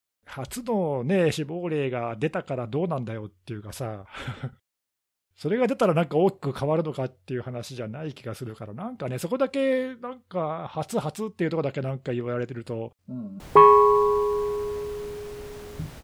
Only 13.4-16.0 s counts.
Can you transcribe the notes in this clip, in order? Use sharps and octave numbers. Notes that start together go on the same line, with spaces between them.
G#4 B5 C#6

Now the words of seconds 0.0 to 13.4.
初のね、死亡例が出たからどうなんだよっていうかさ、それが出たらなんか大きく変わるのかっていう話じゃない気がするから、なんかね、そこだけ、なんか、初初っていうところだけなんか言われてると、うん。